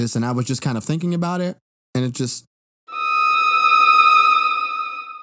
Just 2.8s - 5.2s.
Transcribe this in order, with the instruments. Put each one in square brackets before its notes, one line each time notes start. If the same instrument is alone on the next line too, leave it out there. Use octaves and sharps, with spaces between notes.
[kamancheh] D#6 E6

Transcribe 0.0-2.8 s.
this and I was just kind of thinking about it and it just